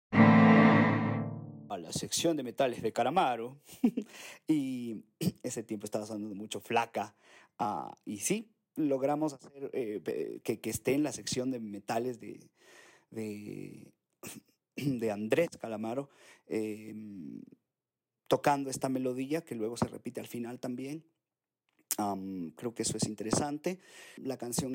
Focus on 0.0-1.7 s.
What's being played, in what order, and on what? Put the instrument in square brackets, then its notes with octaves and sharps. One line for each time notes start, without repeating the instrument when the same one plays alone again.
[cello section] A2 D3 E3 A#3 C4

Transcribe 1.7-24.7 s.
a la sección de metales de Caramaro. y ese tiempo estaba sonando mucho flaca. ah, y sí, logramos hacer eh, que, que esté en la sección de metales de, de, de Andrés Calamaro, eh, tocando esta melodía que luego se repite al final también. Am, creo que eso es interesante. La canción